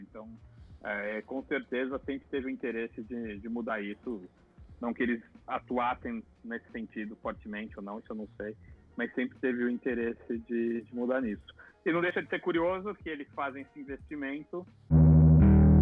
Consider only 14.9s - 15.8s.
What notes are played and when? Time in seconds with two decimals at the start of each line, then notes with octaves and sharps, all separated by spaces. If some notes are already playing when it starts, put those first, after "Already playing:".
Already playing: D#2 D#3 B3
15.40 D#2 D#3 G3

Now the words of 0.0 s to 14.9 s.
Então, é, com certeza, sempre teve o interesse de, de mudar isso. Não que eles atuassem nesse sentido fortemente ou não, isso eu não sei. Mas sempre teve o interesse de, de mudar nisso. E não deixa de ser curioso que eles fazem esse investimento